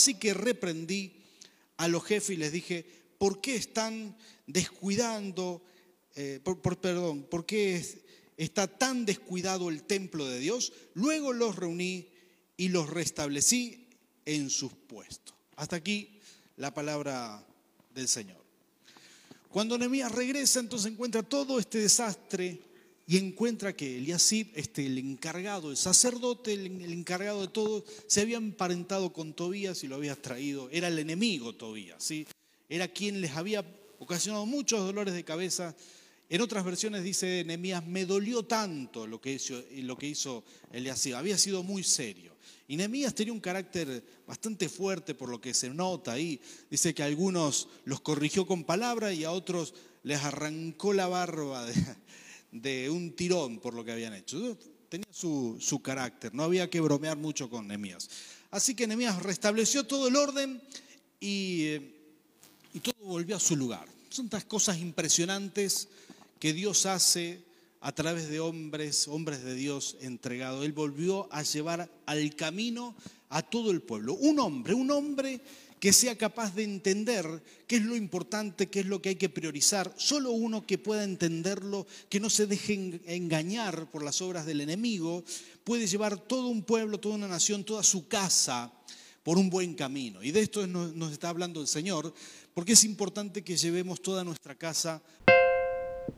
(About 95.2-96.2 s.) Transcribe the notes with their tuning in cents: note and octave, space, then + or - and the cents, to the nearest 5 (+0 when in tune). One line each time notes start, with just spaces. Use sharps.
C5 +0 F5 +0